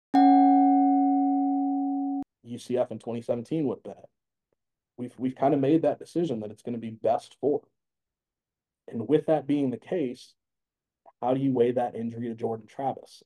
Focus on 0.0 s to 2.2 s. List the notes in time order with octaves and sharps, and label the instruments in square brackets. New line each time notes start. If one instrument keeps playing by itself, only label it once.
[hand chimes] C#4 F#5